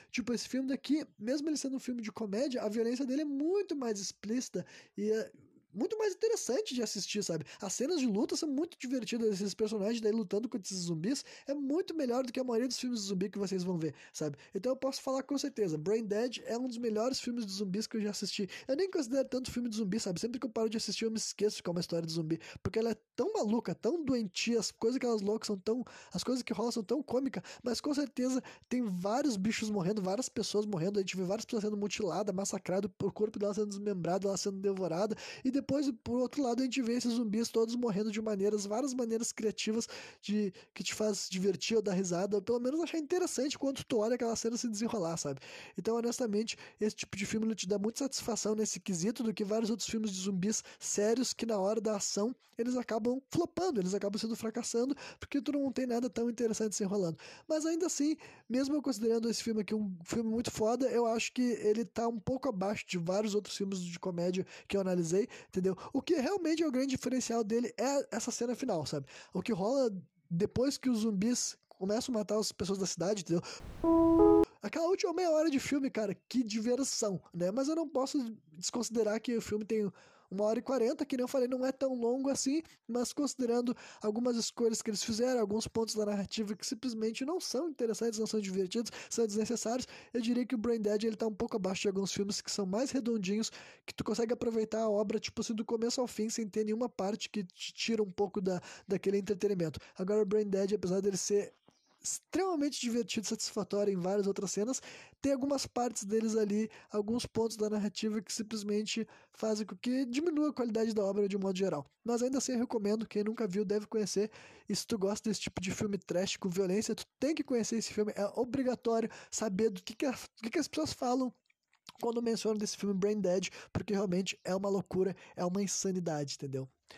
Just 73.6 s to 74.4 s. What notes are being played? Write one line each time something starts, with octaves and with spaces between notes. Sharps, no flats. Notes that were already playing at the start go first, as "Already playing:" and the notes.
E4
G#4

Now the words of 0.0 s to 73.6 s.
Tipo, esse filme daqui, mesmo ele sendo um filme de comédia, a violência dele é muito mais explícita e muito mais interessante de assistir, sabe? As cenas de luta são muito divertidas, esses personagens daí lutando contra esses zumbis é muito melhor do que a maioria dos filmes de zumbi que vocês vão ver, sabe? Então eu posso falar com certeza, Brain Dead é um dos melhores filmes de zumbis que eu já assisti. Eu nem considero tanto filme de zumbi, sabe? Sempre que eu paro de assistir eu me esqueço que é uma história de zumbi, porque ela é tão maluca, tão doentia, as coisas que elas loucas são tão, as coisas que rolam são tão cômicas, mas com certeza tem vários bichos morrendo, várias pessoas morrendo, a gente vê várias pessoas sendo mutiladas, massacradas, o corpo dela sendo desmembrado, ela sendo devorada, e depois por outro lado, a gente vê esses zumbis todos morrendo de maneiras, várias maneiras criativas de que te faz divertir ou dar risada, ou pelo menos achar interessante quando tu olha aquela cena se desenrolar, sabe? Então, honestamente, esse tipo de filme te dá muita satisfação nesse quesito do que vários outros filmes de zumbis sérios que na hora da ação eles acabam flopando, eles acabam sendo fracassando, porque tu não tem nada tão interessante se enrolando. Mas ainda assim, mesmo eu considerando esse filme aqui um filme muito foda, eu acho que ele tá um pouco abaixo de vários outros filmes de comédia que eu analisei, entendeu? O que realmente é o grande diferencial dele é essa cena final, sabe? O que rola depois que os zumbis começam a matar as pessoas da cidade, entendeu?